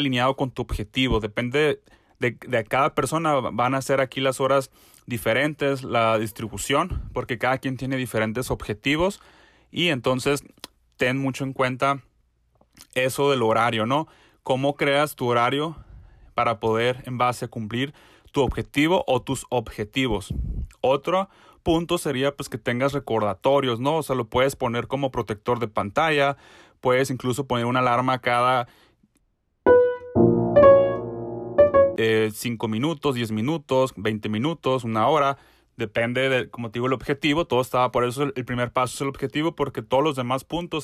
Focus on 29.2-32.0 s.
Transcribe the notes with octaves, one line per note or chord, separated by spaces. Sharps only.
B4
B1 A#2 F3
D5
C#5
D5
C#5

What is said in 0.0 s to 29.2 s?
alineado con tu objetivo, depende de, de, cada persona, van a ser aquí las horas diferentes, la distribución, porque cada quien tiene diferentes objetivos y entonces ten mucho en cuenta eso del horario, ¿no? ¿Cómo creas tu horario para poder en base a cumplir tu objetivo o tus objetivos? Otro punto sería pues que tengas recordatorios, ¿no? O sea, lo puedes poner como protector de pantalla, puedes incluso poner una alarma cada 5